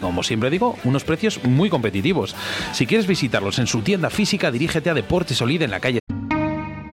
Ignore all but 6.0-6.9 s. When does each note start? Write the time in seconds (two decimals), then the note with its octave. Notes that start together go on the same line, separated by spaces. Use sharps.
6.09 G2 A#3 C#4
6.31 D2 G2 D#4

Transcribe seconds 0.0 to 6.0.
como siempre digo, unos precios muy competitivos. Si quieres visitarlos en su tienda física, dirígete a Deportes Solid en la calle